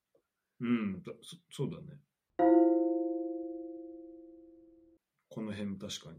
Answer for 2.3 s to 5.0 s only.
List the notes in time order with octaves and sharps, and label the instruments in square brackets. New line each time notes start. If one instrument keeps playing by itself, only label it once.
[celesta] E4 F4 C5 F5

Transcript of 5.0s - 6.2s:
この辺確かに。